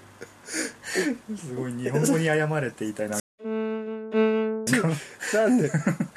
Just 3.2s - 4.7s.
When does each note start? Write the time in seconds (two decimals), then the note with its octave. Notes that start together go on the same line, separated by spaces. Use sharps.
3.42 A3
4.13 A3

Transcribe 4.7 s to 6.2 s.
んかなんでで